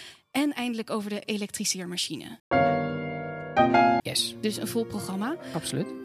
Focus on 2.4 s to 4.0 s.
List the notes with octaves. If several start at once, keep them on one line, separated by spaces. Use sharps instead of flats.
G1 G2 D#3 C#5 F5
C2 A#2 D#5 G5
F5 G#5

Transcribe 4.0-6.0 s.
Yes. Dus een vol programma. Absoluut.